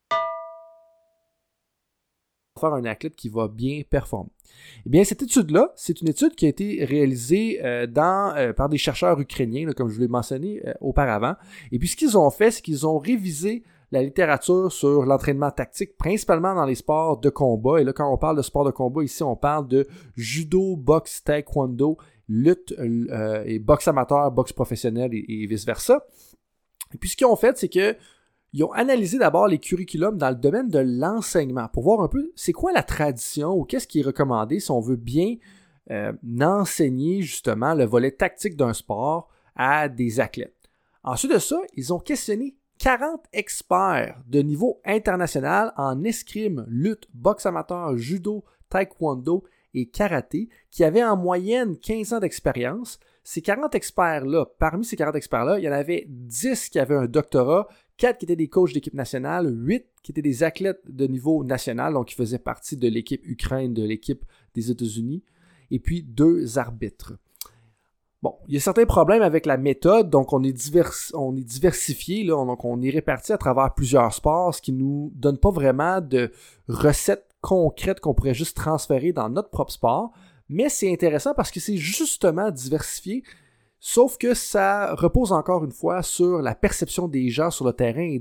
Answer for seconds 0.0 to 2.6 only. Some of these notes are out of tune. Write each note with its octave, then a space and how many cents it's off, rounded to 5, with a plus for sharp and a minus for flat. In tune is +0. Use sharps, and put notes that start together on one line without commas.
E5 +0 B5 -35 D6 +35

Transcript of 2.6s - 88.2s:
faire un athlète qui va bien performer. Eh bien, cette étude-là, c'est une étude qui a été réalisée euh, euh, par des chercheurs ukrainiens, comme je vous l'ai mentionné euh, auparavant. Et puis, ce qu'ils ont fait, c'est qu'ils ont révisé la littérature sur l'entraînement tactique, principalement dans les sports de combat. Et là, quand on parle de sport de combat, ici, on parle de judo, boxe, taekwondo lutte euh, et boxe amateur, boxe professionnelle et, vice-versa. Et puis ce qu'ils ont fait, c'est que ils ont analysé d'abord les curriculums dans le domaine de l'enseignement pour voir un peu c'est quoi la tradition ou qu'est-ce qui est recommandé si on veut bien euh, enseigner justement le volet tactique d'un sport à des athlètes. Ensuite de ça, ils ont questionné 40 experts de niveau international en escrime, lutte, boxe amateur, judo, taekwondo et karaté qui avaient en moyenne 15 ans d'expérience. Ces 40 experts-là, parmi ces 40 experts-là, il y en avait 10 qui avaient un doctorat, 4 qui étaient des coachs d'équipe nationale, 8 qui étaient des athlètes de niveau national, donc qui faisaient partie de l'équipe Ukraine, de l'équipe des États-Unis, et puis deux arbitres. Bon, il y a certains problèmes avec la méthode, donc on est, on est diversifié, là, donc on est réparti à travers plusieurs sports, ce qui nous donne pas vraiment de recettes concrètes qu'on pourrait juste transférer dans notre propre sport. Mais c'est intéressant parce que c'est justement diversifié, sauf que ça repose encore une fois sur la perception des gens sur le terrain. Et